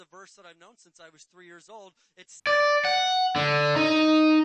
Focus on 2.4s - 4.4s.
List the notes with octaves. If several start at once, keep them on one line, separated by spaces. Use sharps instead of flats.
D5
F#5
D3
D#4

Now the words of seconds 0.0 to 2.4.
a verse that I've known since I was three years old. It's